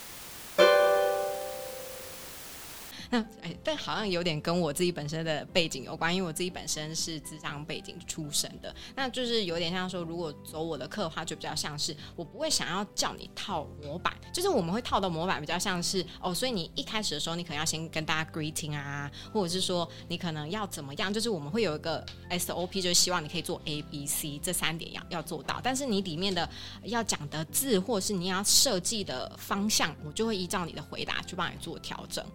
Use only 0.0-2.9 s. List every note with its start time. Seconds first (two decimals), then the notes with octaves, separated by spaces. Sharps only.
0.58 G4 B4 C5 D5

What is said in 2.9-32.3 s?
那哎，但好像有点跟我自己本身的背景有关，因为我自己本身是咨商背景出身的，那就是有点像说，如果走我的课的话，就比较像是我不会想要叫你套模板，就是我们会套的模板比较像是哦，所以你一开始的时候，你可能要先跟大家 greeting 啊，或者是说你可能要怎么样，就是我们会有一个 SOP 就是希望你可以做 A、B、C 这三点要要做到，但是你里面的 要讲的字或是你要设计的方向，我就会依照你的回答去帮你做调整。